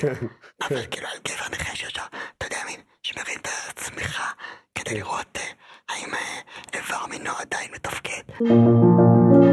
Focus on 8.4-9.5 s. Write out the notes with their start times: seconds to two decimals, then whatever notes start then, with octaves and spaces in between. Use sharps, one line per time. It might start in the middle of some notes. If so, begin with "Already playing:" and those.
Already playing: A#3
8.50 A#2
8.66 A#2
8.82 F3
8.98 A#2
9.14 F3
9.30 C#4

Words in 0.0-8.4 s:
כן, אבל כאילו על גבר נכה שישר, אתה יודע מין, שמרים את עצמך כדי לראות האם אה, איבר מינו עדיין מתפקד.